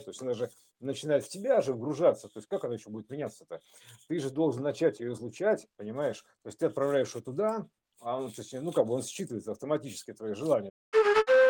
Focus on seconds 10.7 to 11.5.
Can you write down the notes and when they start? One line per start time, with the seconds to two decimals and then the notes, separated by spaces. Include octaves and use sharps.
10.94 A4
11.04 G#4
11.15 A4
11.28 C5